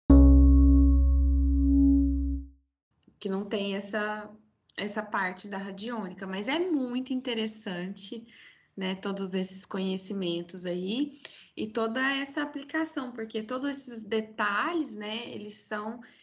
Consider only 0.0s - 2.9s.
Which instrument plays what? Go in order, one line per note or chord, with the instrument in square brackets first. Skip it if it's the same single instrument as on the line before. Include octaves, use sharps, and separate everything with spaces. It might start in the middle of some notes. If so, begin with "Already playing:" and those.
[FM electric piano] C2 C#4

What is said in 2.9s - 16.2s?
que não tem essa, essa parte da radiônica, mas é muito interessante, né, todos esses conhecimentos aí e toda essa aplicação, porque todos esses detalhes, né, eles são